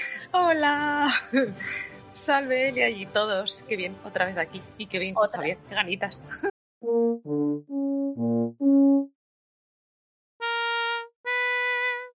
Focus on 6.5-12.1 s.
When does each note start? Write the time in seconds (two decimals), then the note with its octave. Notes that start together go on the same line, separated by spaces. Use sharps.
6.83 A#3
7.26 D3
7.70 C#4
8.17 A#2
8.62 C#4
10.42 A#4
11.26 B4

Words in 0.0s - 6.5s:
Hola. Salve, Elia y todos. Qué bien, otra vez aquí. Y qué bien, otra vez, qué ganitas.